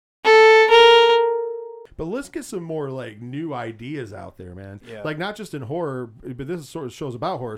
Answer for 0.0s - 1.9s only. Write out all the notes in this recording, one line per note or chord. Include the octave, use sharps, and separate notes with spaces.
A4
A#4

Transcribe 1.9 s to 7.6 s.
But let's get some more like new ideas out there, man. Yeah. Like not just in horror, but this is sort of shows about horror.